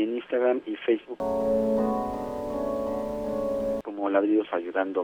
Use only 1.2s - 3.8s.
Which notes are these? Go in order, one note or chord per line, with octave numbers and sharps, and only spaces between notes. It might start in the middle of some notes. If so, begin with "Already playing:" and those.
Already playing: C#3 F#3 A3 F#4
A2
G#3 B3 F#4
D3
A3 C#4
D3
G#3 C#4
A2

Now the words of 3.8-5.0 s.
como Ladridos Ayudando